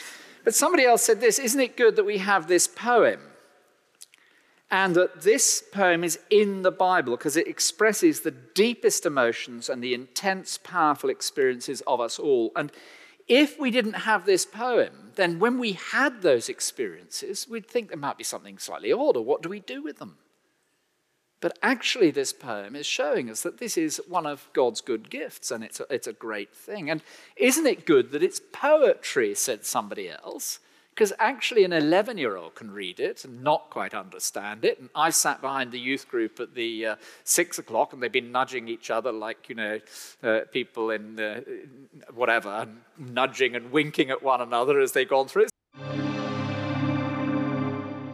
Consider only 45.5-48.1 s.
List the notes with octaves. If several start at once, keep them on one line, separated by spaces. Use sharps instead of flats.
G#2 C#3 C4 D4 C5 D6